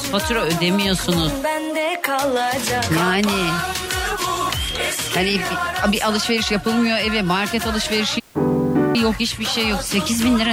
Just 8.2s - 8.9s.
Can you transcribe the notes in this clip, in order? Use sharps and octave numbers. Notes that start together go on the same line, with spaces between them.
E2 D3 G3 B3
D3 A3 D4 F#4